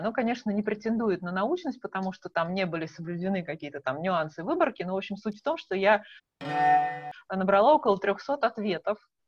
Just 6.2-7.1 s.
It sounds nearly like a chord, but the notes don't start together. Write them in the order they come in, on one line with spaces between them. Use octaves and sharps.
F#2 D3 E3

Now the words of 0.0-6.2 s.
Оно, конечно, не претендует на научность, потому что там не были соблюдены какие-то там нюансы выборки, но, в общем, суть в том, что я